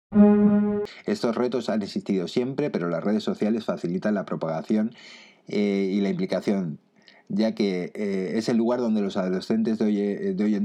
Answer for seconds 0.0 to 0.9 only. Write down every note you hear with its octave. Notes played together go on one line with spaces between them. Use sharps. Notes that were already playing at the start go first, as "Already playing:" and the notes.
G#3
G#3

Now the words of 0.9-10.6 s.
Estos retos han existido siempre, pero las redes sociales facilitan la propagación eh, y la implicación ya que eh, es el lugar donde los adolescentes de hoy, eh, de hoy, en